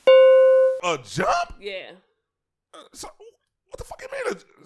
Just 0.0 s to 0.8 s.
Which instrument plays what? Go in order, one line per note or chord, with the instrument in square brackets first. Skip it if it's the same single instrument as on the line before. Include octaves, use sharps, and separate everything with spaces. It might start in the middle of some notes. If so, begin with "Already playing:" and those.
[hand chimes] C5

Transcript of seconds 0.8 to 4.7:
A jump? yeah. Uh, so what the fuck you mean?